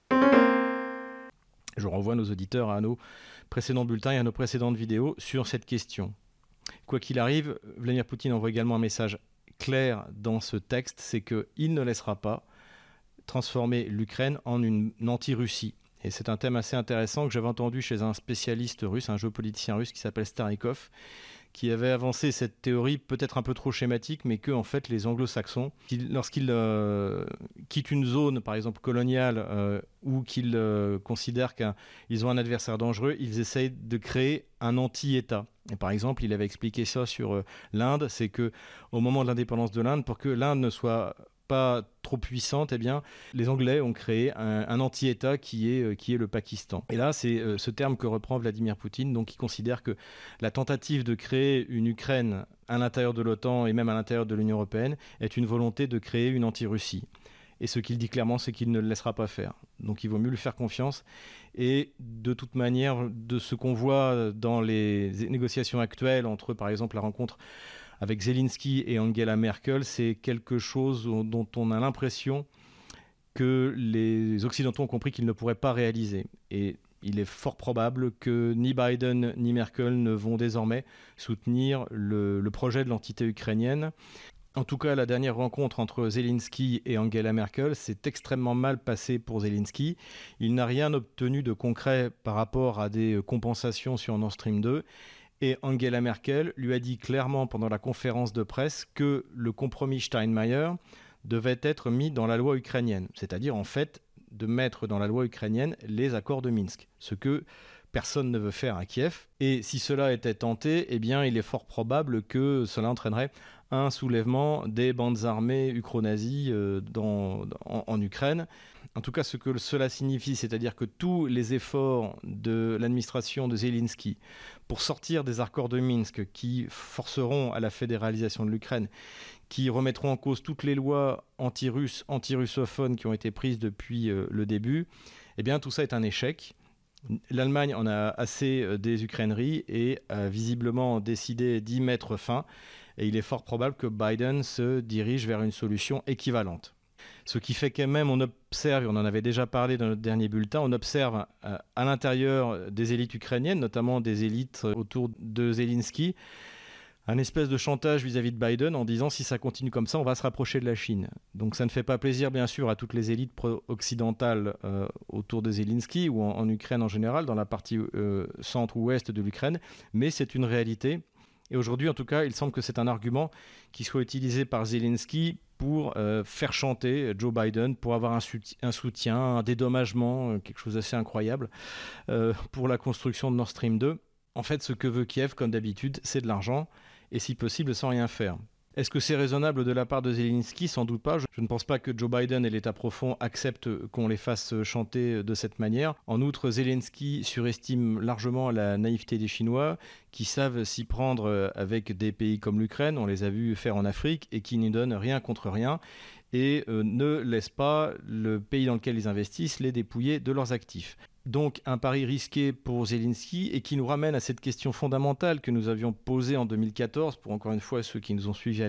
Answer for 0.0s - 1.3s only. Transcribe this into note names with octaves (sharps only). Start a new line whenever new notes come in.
C4
C#4
A#3 C4